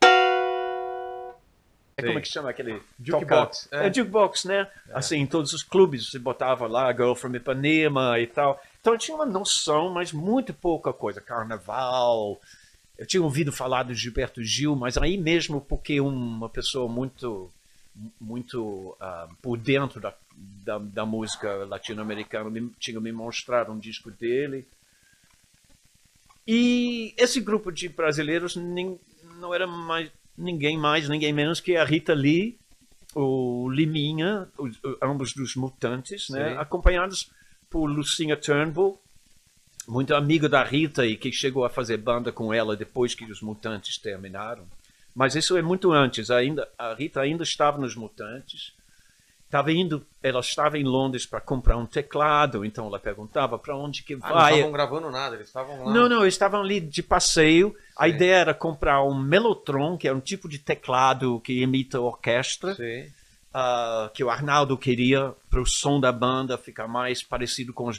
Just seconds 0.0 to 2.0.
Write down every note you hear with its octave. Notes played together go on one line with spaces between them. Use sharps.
F#4 B4 F5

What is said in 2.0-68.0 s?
Sei. Como é que chama aquele? Jukebox, é. É, jukebox, né? Assim, em todos os clubes você botava lá Girl from Ipanema e tal. Então eu tinha uma noção, mas muito pouca coisa. Carnaval. Eu tinha ouvido falar do Gilberto Gil, mas aí mesmo porque uma pessoa muito muito ah, por dentro da, da, da música latino-americana me- tinha me mostrado um disco dele. E esse grupo de brasileiros nin- não era mais ninguém mais, ninguém menos que a Rita Lee, o Liminha, os- ambos dos Mutantes, né? Acompanhados por Lucinha Turnbull, muito amiga da Rita e que chegou a fazer banda com ela depois que os Mutantes terminaram. Mas isso é muito antes. Ainda a Rita ainda estava nos Mutantes. Estava indo, ela estava em Londres para comprar um teclado, então ela perguntava para onde que Ah, não vai. estavam gravando nada, eles estavam lá. Não, não, eles estavam ali de passeio. A Sim. ideia era comprar um Mellotron, que é um tipo de teclado que imita orquestra, ah, que o Arnaldo queria para o som da banda ficar mais parecido com as